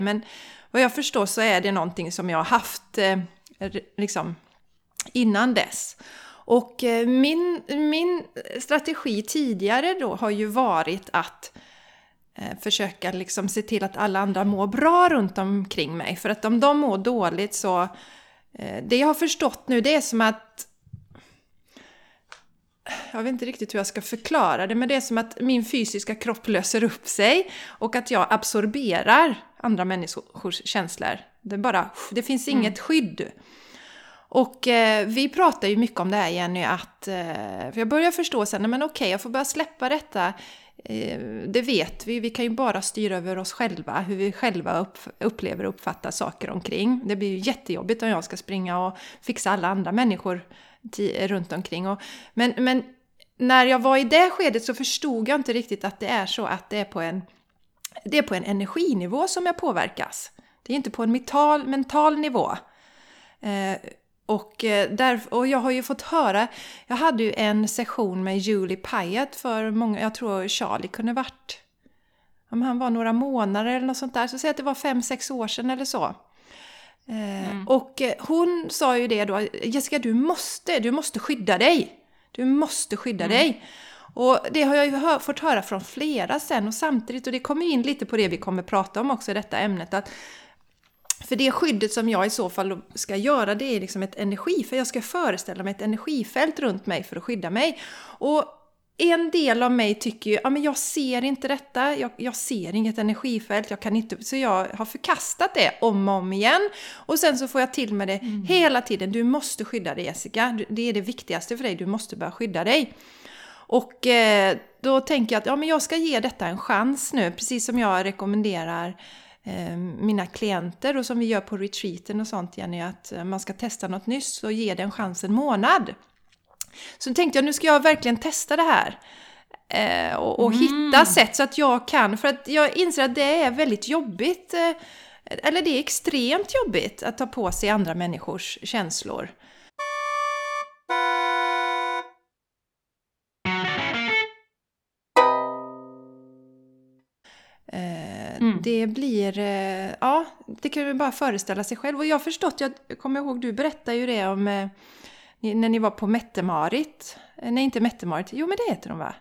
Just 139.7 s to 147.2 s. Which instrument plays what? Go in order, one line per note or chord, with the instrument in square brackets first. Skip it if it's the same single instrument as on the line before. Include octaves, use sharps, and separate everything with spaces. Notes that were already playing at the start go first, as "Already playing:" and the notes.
[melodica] D5 C#6 D6
F4 B4 F#5
[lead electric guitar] F#3
F#4 D5
C#4 E4
A#3
A4
[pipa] C3 B4 D#5 B5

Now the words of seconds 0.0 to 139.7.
Men vad jag förstår så är det någonting som jag har haft eh, liksom innan dess. Och eh, min, min strategi tidigare då har ju varit att eh, försöka liksom se till att alla andra mår bra runt omkring mig. För att om de mår dåligt så... Eh, det jag har förstått nu det är som att... Jag vet inte riktigt hur jag ska förklara det, men det är som att min fysiska kropp löser upp sig och att jag absorberar andra människors känslor. Det, bara, det finns inget skydd. Och eh, vi pratar ju mycket om det här Jenny, att... Eh, för jag börjar förstå sen, nej, men okej, jag får börja släppa detta. Eh, det vet vi, vi kan ju bara styra över oss själva, hur vi själva upp, upplever och uppfattar saker omkring. Det blir ju jättejobbigt om jag ska springa och fixa alla andra människor ti- runt omkring. Och, men, men när jag var i det skedet så förstod jag inte riktigt att det är så att det är på en, det är på en energinivå som jag påverkas. Det är inte på en mental, mental nivå. Eh, och, eh, där, och jag har ju fått höra, jag hade ju en session med Julie Pyatt för många, jag tror Charlie kunde varit, om han var några månader eller något sånt där, så säg att det var fem sex år sedan eller så. Eh, Och eh, hon sa ju det då, Jessica du måste, du måste skydda dig. Du måste skydda dig. Och det har jag ju hör, fått höra från flera sen och samtidigt, och det kommer in lite på det vi kommer prata om också i detta ämnet, att för det skyddet som jag i så fall ska göra det är liksom ett energi, för jag ska föreställa mig ett energifält runt mig för att skydda mig. Och en del av mig tycker ju, ja men jag ser inte detta, jag, jag ser inget energifält, jag kan inte, så jag har förkastat det om och om igen. Och sen så får jag till med det hela tiden, du måste skydda dig Jessica, det är det viktigaste för dig, du måste börja skydda dig. Och eh, då tänker jag att ja, men jag ska ge detta en chans nu, precis som jag rekommenderar mina klienter och som vi gör på retreaten och sånt Jenny, att eh, man ska testa något nytt så ge det en chans en månad. Så tänkte jag nu ska jag verkligen testa det här. Eh, och och hitta sätt så att jag kan, för att jag inser att det är väldigt jobbigt, eh, eller det är extremt jobbigt att ta på sig andra människors känslor.